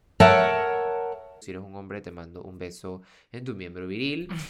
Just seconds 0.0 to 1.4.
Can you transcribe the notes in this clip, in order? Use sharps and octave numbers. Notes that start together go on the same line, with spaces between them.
A#4 C#5 E5 F#5 A5